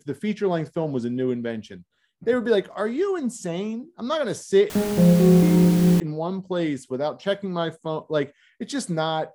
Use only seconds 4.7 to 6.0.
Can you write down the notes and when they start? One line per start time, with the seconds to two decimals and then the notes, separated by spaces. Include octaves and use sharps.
4.75 G#3
4.98 F3
5.20 F#4
5.42 D#4
5.64 F3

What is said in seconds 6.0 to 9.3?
in one place without checking my phone. Like, it's just not,